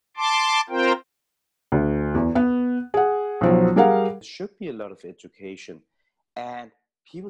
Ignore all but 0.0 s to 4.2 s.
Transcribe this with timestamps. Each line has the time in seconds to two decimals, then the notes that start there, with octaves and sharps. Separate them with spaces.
0.17 A5 C6 D6
0.70 C4 F4 A#4 C5 G5
1.72 D2
2.14 E2
2.35 B3
2.94 G#4 F#5
3.41 B1 F3 F#3
3.76 G3 G#4 A#4 F5 F#5